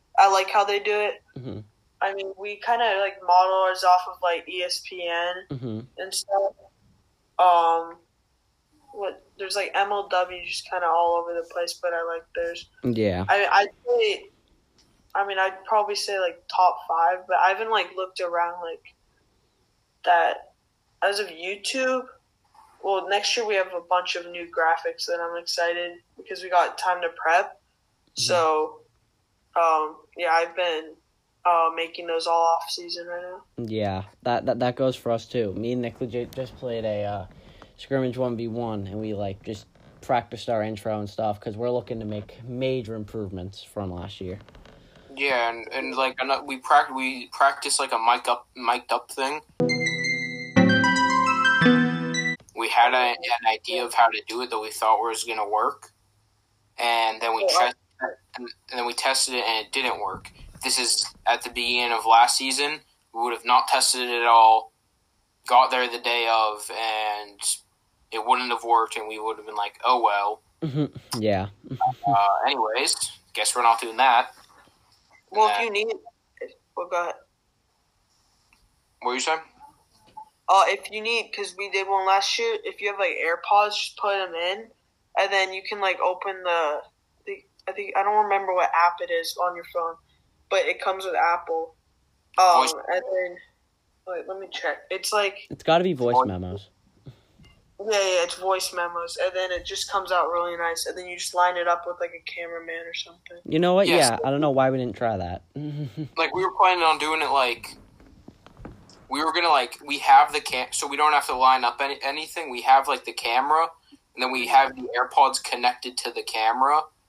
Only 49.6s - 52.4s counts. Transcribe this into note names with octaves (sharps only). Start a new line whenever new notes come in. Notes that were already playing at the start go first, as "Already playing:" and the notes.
Already playing: C3 E3 B3
C7
B6
C7
A2 F#3 C4 B6
G6
B5
B5
C6
E6
G6
E3 B3 A6
B6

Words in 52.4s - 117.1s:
We had a, an idea of how to do it that we thought was gonna work, and then we Oh, tested it, and, and then we tested it and it didn't work. This is at the beginning of last season. We would have not tested it at all. Got there the day of, and it wouldn't have worked, and we would have been like, "Oh well." yeah Uh, anyways, guess we're not doing that. Well, Yeah. if you need, well, go ahead. What you saying? Uh, if you need, because we did one last year. If you have like AirPods, just put them in, and then you can like open the. the I think I don't remember what app it is on your phone, but it comes with Apple. Um, Voice- and then wait, let me check. It's like it's got to be voice Voice- memos yeah, yeah, it's voice memos, and then it just comes out really nice, and then you just line it up with like a cameraman or something. you know what Yes. yeah i don't know why we didn't try that like we were planning on doing it like we were gonna like we have the cam so we don't have to line up any, anything we have like the camera and then we have the airpods connected to the camera